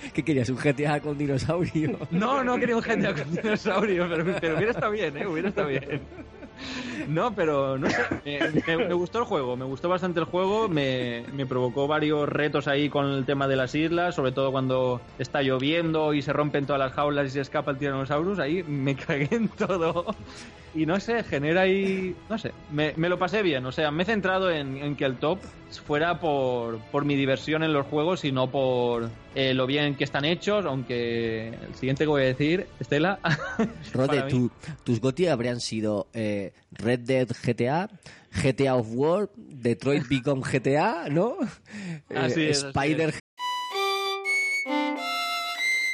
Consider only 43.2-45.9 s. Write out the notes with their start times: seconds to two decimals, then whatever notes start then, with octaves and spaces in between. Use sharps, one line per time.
43.39 B5
43.72 G4 D6
44.26 C#7
44.66 C4 D4
44.98 F5 E6
45.57 B6 C7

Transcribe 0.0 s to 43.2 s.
¿Qué querías? ¿Un GTA con dinosaurio? No, no quería un GTA con dinosaurio, pero, pero hubiera estado bien, ¿eh? Hubiera estado bien. No, pero no sé, me, gustó el juego, me gustó bastante el juego, me, me provocó varios retos ahí con el tema de las islas, sobre todo cuando está lloviendo y se rompen todas las jaulas y se escapa el Tyrannosaurus, ahí me cagué en todo. Y no sé, genera ahí, no sé, me, me lo pasé bien, o sea, me he centrado en, en que el top fuera por, por mi diversión en los juegos y no por eh, lo bien que están hechos, aunque el siguiente que voy a decir, Estela, Rode, tu- tus GOTY habrían sido eh, Red Dead GTA, GTA of War, Detroit Become GTA, ¿no? Eh, así Spider es.